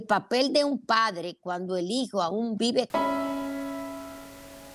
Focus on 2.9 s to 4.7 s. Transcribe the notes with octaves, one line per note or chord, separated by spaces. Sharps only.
C#4 E5 B5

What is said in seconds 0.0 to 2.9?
papel de un padre cuando el hijo aún vive